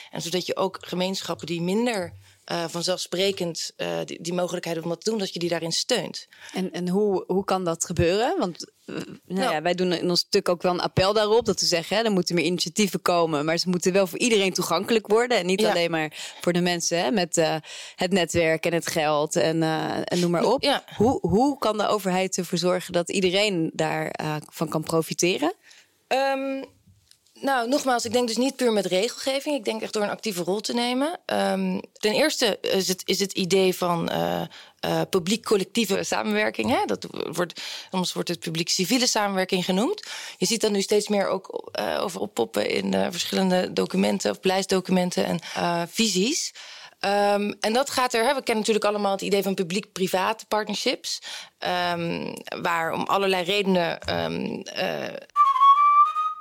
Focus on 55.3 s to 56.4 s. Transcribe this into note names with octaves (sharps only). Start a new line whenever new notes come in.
D6
C#6
C6
C#6
D6
D#6
D#6